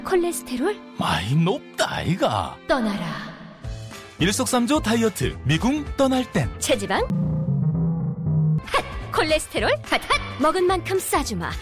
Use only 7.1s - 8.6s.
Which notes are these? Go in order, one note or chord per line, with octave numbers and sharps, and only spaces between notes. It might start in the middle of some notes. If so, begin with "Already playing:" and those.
Already playing: D#3 F#3
C#2
C#3
D#3
C#2 E3
C#3
F#2 D#3